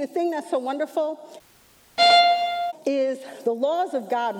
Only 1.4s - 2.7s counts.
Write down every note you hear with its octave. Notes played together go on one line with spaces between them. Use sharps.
F5